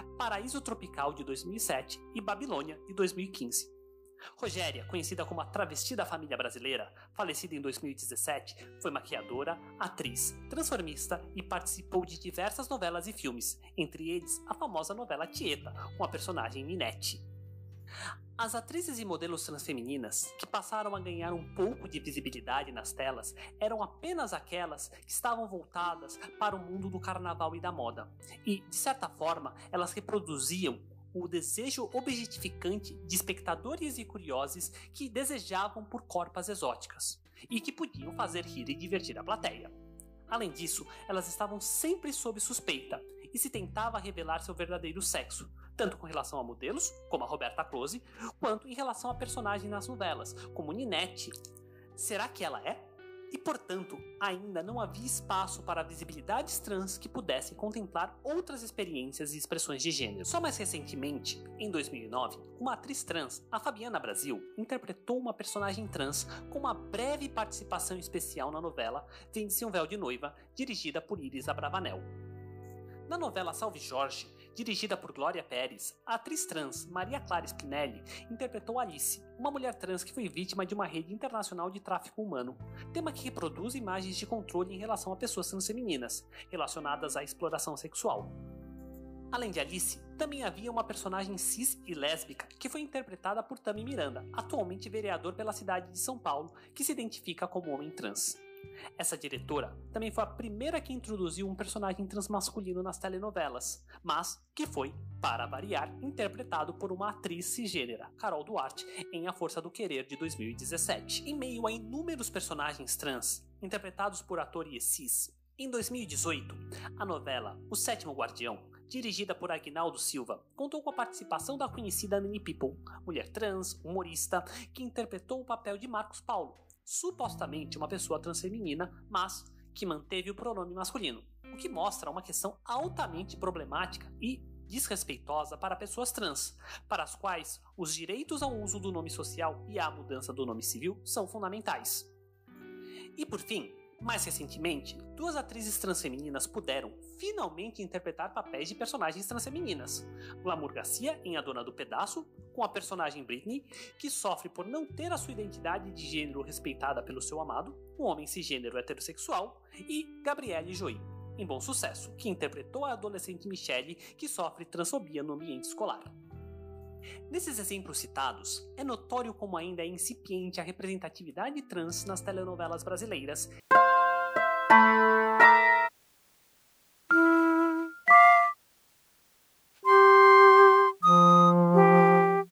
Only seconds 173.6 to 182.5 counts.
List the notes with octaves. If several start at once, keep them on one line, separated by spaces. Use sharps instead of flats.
C5 F5
E5
A3 A4 B5
A#4 E5 A#5 D6
E4 F6
F5 D6 B6
G4 C6
F3 D#6
G4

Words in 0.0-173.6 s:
Paraíso Tropical, de 2007 e Babilônia, de 2015. Rogéria, conhecida como a travesti da família brasileira, falecida em 2017, foi maquiadora, atriz, transformista e participou de diversas novelas e filmes, entre eles a famosa novela Tieta, com a personagem Ninette. As atrizes e modelos transfemininas que passaram a ganhar um pouco de visibilidade nas telas eram apenas aquelas que estavam voltadas para o mundo do carnaval e da moda, e, de certa forma, elas reproduziam o desejo objetificante de espectadores e curiosos que desejavam por corpas exóticas e que podiam fazer rir e divertir a plateia. Além disso, elas estavam sempre sob suspeita e se tentava revelar seu verdadeiro sexo, tanto com relação a modelos, como a Roberta Close, quanto em relação a personagens nas novelas, como Ninette. Será que ela é? E, portanto, ainda não havia espaço para visibilidades trans que pudessem contemplar outras experiências e expressões de gênero. Só mais recentemente, em 2009, uma atriz trans, a Fabiana Brasil, interpretou uma personagem trans com uma breve participação especial na novela Vende-se um Véu de Noiva, dirigida por Iris Abravanel. Na novela Salve Jorge, dirigida por Glória Pérez, a atriz trans Maria Clara Spinelli interpretou Alice, uma mulher trans que foi vítima de uma rede internacional de tráfico humano, tema que reproduz imagens de controle em relação a pessoas transfemininas, relacionadas à exploração sexual. Além de Alice, também havia uma personagem cis e lésbica que foi interpretada por Tami Miranda, atualmente vereador pela cidade de São Paulo, que se identifica como homem trans. Essa diretora também foi a primeira que introduziu um personagem transmasculino nas telenovelas, mas que foi, para variar, interpretado por uma atriz cisgênera, Carol Duarte, em A Força do Querer de 2017. Em meio a inúmeros personagens trans, interpretados por atores cis, em 2018, a novela O Sétimo Guardião, dirigida por Agnaldo Silva, contou com a participação da conhecida Nini People, mulher trans, humorista, que interpretou o papel de Marcos Paulo, supostamente uma pessoa transfeminina, mas que manteve o pronome masculino, o que mostra uma questão altamente problemática e desrespeitosa para pessoas trans, para as quais os direitos ao uso do nome social e à mudança do nome civil são fundamentais. E por fim, mais recentemente, duas atrizes transfemininas puderam finalmente interpretar papéis de personagens transfemininas. Glamour Garcia em A Dona do Pedaço, com a personagem Britney, que sofre por não ter a sua identidade de gênero respeitada pelo seu amado, um homem cisgênero heterossexual, e Gabrielle Joy, em Bom Sucesso, que interpretou a adolescente Michelle, que sofre transfobia no ambiente escolar. Nesses exemplos citados, é notório como ainda é incipiente a representatividade trans nas telenovelas brasileiras